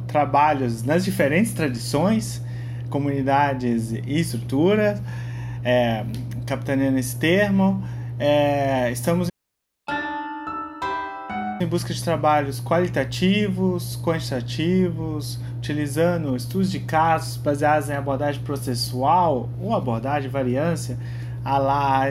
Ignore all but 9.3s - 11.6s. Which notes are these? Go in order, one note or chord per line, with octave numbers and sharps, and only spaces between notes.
D4 D#4 A5 F6 A6
E6
G4 C5 E5 B5
G#2 F#5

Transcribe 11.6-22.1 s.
em busca de trabalhos qualitativos, quantitativos, utilizando estudos de casos baseados em abordagem processual ou abordagem variância, a la